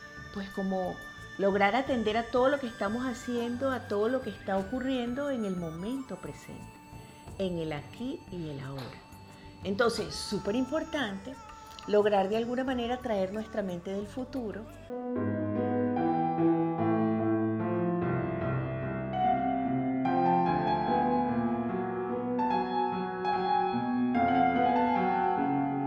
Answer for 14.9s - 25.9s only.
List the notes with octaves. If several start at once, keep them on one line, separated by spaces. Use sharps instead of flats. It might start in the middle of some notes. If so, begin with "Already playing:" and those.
Already playing: B3
G#2
B3
E3 G5
E3
A2
A2
F3
C2
C2
C2
F#5
C3 F5
C3
F3 G5
A5
D2 G#5
G#5
B3 G#5
A#2
F#3
B3
A5
F#3 G#5
F#3
G#5
F#3 G5
B2
F2 F5
F#5
F5
B3 F#5
G#5
A5
F#3 G5
C#3